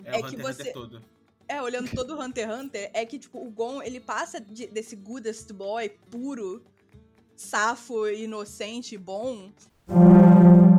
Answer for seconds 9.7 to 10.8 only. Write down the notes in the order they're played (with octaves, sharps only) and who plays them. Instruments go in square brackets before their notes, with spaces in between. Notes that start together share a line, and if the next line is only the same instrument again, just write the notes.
[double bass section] F3 G3